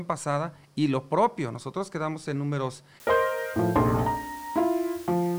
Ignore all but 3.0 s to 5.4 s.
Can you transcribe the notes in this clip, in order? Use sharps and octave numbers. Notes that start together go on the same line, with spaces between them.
A#4 C5 D#5 C6 G6
A2 F3
F1 A#1 C6
A#5
E4 F4
F3